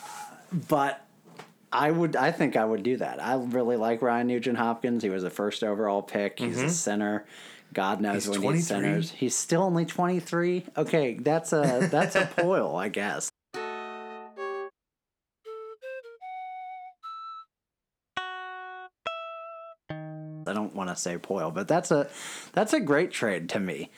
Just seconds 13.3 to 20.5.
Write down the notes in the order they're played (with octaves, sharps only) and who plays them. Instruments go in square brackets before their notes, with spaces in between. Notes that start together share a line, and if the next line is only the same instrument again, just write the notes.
[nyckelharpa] A3 D#5 [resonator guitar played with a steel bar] F#4 A4
[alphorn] G4 [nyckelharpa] C#5
[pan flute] A4
C5
A#4
F#5
E6
[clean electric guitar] F#4
E5
D#3